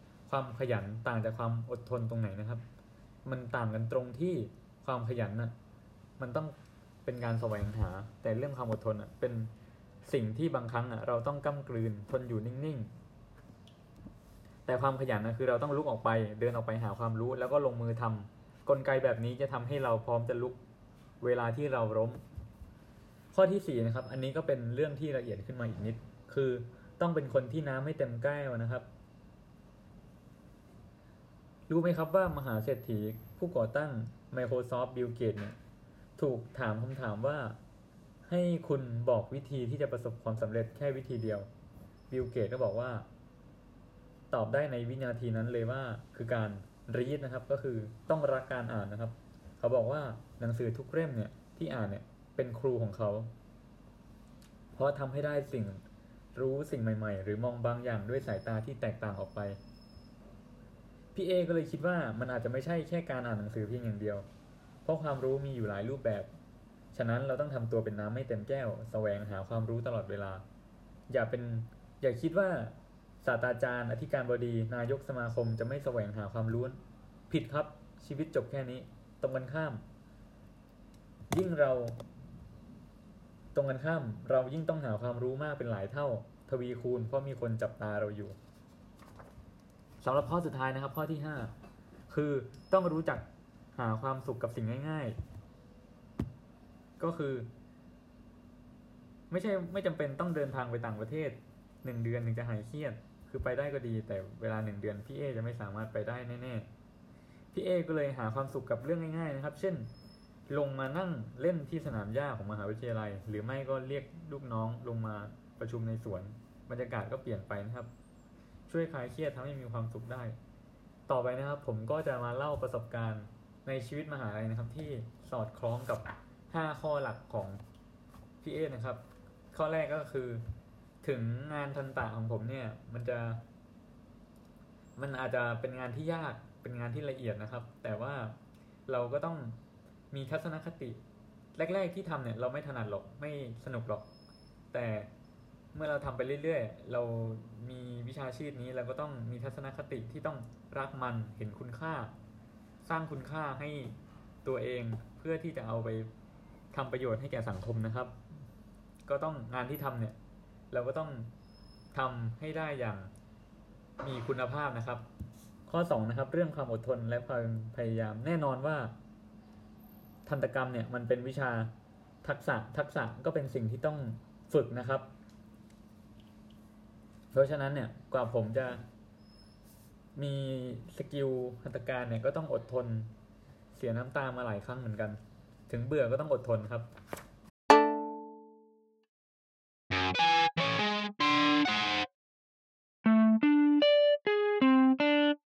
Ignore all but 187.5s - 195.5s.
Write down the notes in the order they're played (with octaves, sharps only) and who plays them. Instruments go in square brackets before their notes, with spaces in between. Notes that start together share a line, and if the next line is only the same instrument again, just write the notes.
[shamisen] A3 D4
[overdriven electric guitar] F#2
B4 G#5
E3 C#4
G#3
D4 C6
C5 F#5
[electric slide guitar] A3
D4
D5
G#4
C4
D4